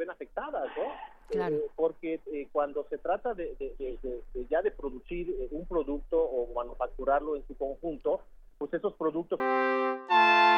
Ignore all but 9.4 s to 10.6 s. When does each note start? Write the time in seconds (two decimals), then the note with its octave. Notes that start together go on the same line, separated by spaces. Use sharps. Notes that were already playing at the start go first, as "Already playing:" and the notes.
Already playing: C4 G4
10.10 A3 F4 A5